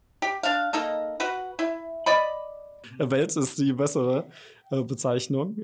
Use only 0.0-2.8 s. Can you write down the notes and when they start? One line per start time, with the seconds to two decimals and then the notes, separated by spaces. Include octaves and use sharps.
0.22 G4
0.43 D4 F5
0.73 A#3 D#4 A4 D#5
1.20 F#4 B4 F#5
1.59 E4
2.06 D5 D#5 B5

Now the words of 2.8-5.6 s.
Äh, Welt ist die bessere Bezeichnung.